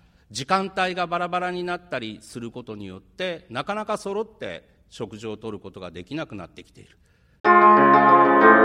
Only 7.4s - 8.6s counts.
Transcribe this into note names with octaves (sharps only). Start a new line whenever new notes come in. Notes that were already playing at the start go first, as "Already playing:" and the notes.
G#3 F4
G#3
C#3
G#3 F4
F3
C#3
A2 D#4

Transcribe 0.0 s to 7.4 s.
時間帯がバラバラになったりすることによって、なかなか揃って食事をとることができなくなってきている。